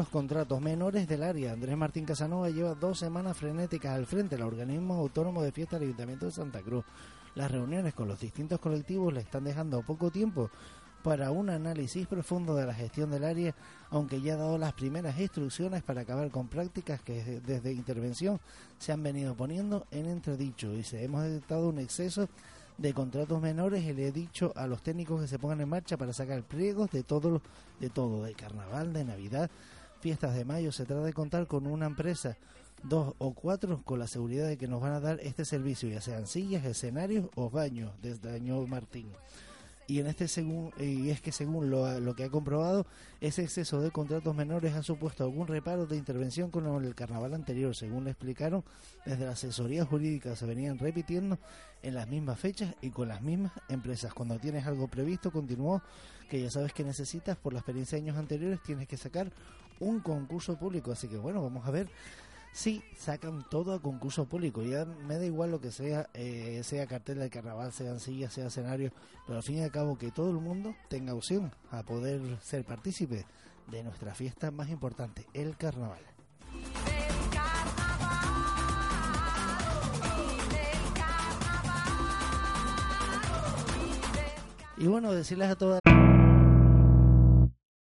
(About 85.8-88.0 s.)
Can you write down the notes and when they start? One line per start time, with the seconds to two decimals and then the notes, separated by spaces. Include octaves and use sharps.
85.86 B1 E3